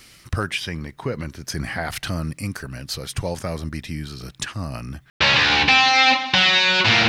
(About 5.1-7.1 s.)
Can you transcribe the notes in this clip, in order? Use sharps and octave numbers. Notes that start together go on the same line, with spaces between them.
C#2 C#4
D2
C4
F#3
A2 A#3